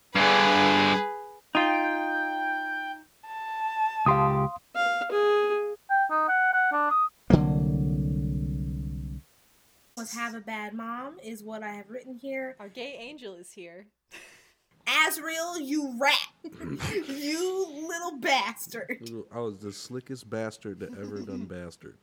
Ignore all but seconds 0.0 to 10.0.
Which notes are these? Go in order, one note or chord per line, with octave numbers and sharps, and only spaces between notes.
G2 D3 G#4 B4
D#4 F4 G5
A5
C#2 G4 F5 C6 D#6
F5
G#4
G5
D#4
F#5
F#5
D4
D#6
C2 D3 F#3 A#3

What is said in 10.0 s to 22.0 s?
was have a bad mom, is what I have written here. Our gay angel is here. Azrael, you rat! you little bastard! I was the slickest bastard that ever done bastard.